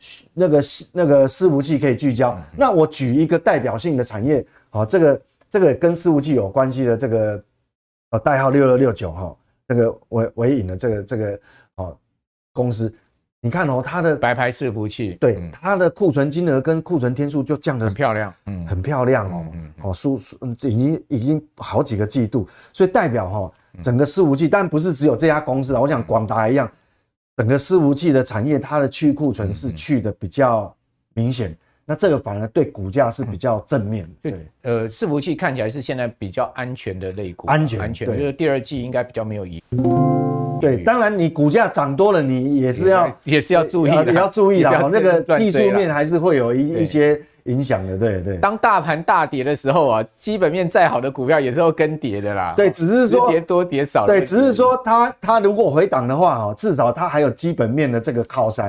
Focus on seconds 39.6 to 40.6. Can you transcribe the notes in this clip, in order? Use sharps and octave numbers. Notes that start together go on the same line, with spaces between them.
B2
C4
F4
C4
D3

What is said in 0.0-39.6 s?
那个那个伺服器可以聚焦。那我举一个代表性的产业，好，这个这个跟伺服器有关系的这个呃代号六六六九哈，这个纬纬颖的这个这个哦公司，你看哦，它的白牌伺服器，对，它的库存金额跟库存天数就降得很漂亮，嗯，很漂亮哦，哦，输输已经已经好几个季度，所以代表哈整个伺服器，但不是只有这家公司啊，我想广达一样。整个伺服器的产业，它的去库存是去的比较明显，那这个反而对股价是比较正面的。对，呃，伺服器看起来是现在比较安全的类股，安全安全，就是第二季应该比较没有疑虑。